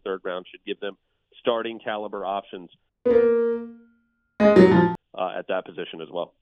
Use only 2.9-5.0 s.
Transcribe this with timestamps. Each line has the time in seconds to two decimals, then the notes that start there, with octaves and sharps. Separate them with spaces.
3.06 B3
3.10 A#3
4.40 G#3
4.56 F#3
4.71 F3